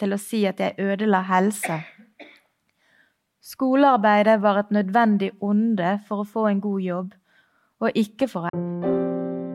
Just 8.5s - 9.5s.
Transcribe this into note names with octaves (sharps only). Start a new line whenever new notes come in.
F3
C4 G4 D5